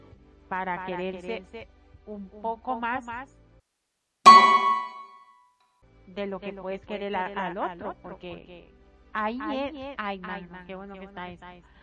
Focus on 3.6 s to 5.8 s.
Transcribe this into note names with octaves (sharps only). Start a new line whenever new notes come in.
B5 C#6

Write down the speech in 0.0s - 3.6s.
para, quererse, un poco más